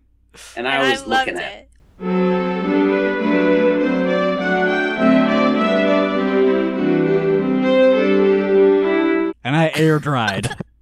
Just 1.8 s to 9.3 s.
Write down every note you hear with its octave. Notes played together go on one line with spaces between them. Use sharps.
F#3 C4 A4
G3 B3 D4
B4
F#3 A3 D4 B4
F#3 C4 C5
D5
F#3 A3 D4 F#5
G5
D3 F#3 A3 C4 E5
D5
G3 B3 D4 E5
D5
G3 C4 G4
E4
E3 A3 D4 F#4
G4
G3 C4
C5
G3 D4 A4
G4
G3 D4
E4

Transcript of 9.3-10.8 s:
and I air dried.